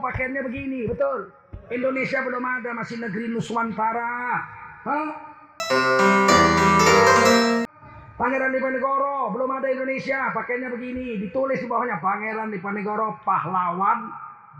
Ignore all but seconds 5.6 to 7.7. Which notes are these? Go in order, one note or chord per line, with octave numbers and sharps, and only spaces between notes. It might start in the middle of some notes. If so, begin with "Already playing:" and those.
Already playing: E5
C3
G3
E2 D5
G3
A4
G2 A#4
C5
A#3
E5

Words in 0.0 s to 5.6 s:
pakaiannya begini, betul. Indonesia belum ada, masih negeri Nuswantara. Hah?